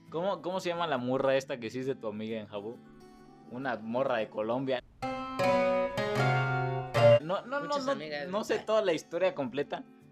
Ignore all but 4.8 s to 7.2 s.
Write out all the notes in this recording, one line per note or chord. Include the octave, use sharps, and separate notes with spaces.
C4
F#3 B3
G#3
C3 F#4 F5
A#2 D3 A4 F5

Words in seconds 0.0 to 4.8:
¿Cómo, ¿Cómo se llama la morra esta que hiciste tu amiga en Jabo? Una morra de Colombia.